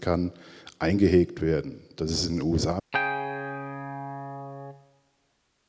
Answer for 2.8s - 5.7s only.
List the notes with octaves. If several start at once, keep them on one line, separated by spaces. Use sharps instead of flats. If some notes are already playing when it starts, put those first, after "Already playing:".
C#3 G#4 G5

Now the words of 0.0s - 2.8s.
kann eingehegt werden. Das ist in den USA